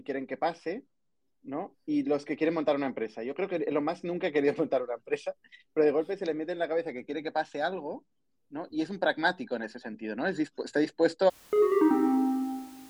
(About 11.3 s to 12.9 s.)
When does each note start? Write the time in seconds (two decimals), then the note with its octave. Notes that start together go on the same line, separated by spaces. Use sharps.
11.53 G#4
11.62 F#4
11.72 G4
11.81 D#4
11.91 C4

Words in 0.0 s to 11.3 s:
quieren que pase, ¿no? Y los que quieren montar una empresa. Yo creo que Elon Musk nunca ha querido montar una empresa, pero de golpe se le mete en la cabeza que quiere que pase algo, ¿no? Y es un pragmático en ese sentido, ¿no? Está dispuesto